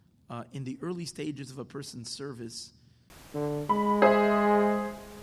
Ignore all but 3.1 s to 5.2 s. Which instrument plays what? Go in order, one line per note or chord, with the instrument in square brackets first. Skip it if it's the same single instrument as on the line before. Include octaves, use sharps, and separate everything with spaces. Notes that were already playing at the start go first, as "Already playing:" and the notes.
[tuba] D3
[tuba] G#3 [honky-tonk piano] B5
[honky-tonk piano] G#4 C5 E5